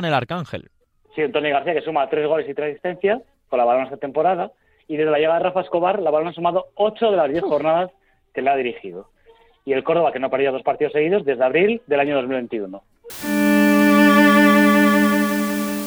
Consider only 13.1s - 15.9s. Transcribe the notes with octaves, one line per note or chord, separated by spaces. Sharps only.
G#3 D4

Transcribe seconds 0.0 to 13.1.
en el Arcángel. Sí, Tony García que suma 3 goles y 3 asistencias con la balona esta temporada. Y desde la llegada de Rafa Escobar, la balona ha sumado 8 de las 10 jornadas que le ha dirigido. Y el Córdoba, que no ha dos partidos seguidos desde abril del año 2021.